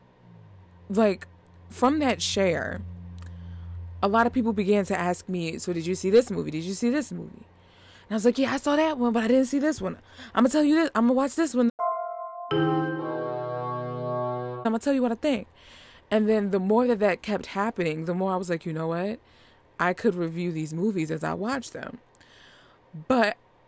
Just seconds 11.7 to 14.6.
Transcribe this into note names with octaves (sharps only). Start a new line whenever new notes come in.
E5 F5 C6
D#3 C4 E4 G#4 G6
B2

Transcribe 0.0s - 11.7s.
like from that share, a lot of people began to ask me, So, did you see this movie? Did you see this movie? And I was like, Yeah, I saw that one, but I didn't see this one. I'm gonna tell you this. I'm gonna watch this one.